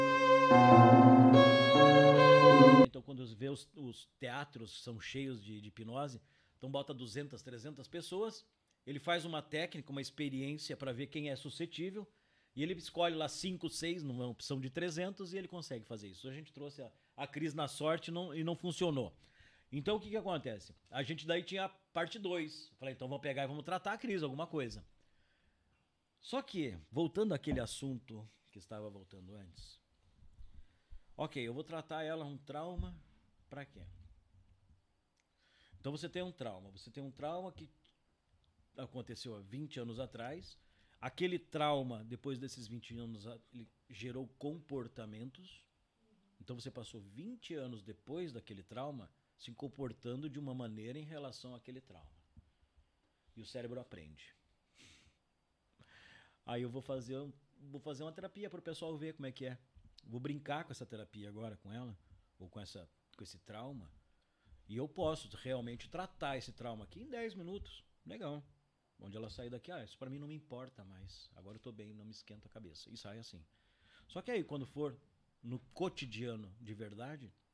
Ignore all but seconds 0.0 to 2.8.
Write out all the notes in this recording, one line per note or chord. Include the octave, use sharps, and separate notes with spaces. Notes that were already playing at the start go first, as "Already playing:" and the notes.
Already playing: C#3 C5
B2
A#2
C3
C#5
D3
C5
D3
C#3
C3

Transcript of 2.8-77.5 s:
Então, quando vê os, os teatros são cheios de, de hipnose, então bota 200, 300 pessoas, ele faz uma técnica, uma experiência para ver quem é suscetível, e ele escolhe lá 5, 6, numa opção de 300, e ele consegue fazer isso. A gente trouxe a, a Cris na sorte não- e não funcionou. Então o que, que acontece? A gente daí tinha a parte 2. Falei, então vamos pegar e vamos tratar a Cris, alguma coisa. Só que, voltando àquele assunto que estava voltando antes. Ok, eu vou tratar ela um trauma para quê? Então você tem um trauma. Você tem um trauma que aconteceu há 20 anos atrás. Aquele trauma, depois desses 20 anos, ele gerou comportamentos. Então você passou 20 anos depois daquele trauma se comportando de uma maneira em relação àquele trauma. E o cérebro aprende. Aí eu vou fazer, vou fazer uma terapia para o pessoal ver como é que é. Vou brincar com essa terapia agora com ela, ou com, essa, com esse trauma. E eu posso realmente tratar esse trauma aqui em 10 minutos. Legal. Onde ela sair daqui, ah, isso para mim não me importa mais. Agora eu tô bem, não me esquenta a cabeça. E sai assim. Só que aí, quando for no cotidiano de verdade,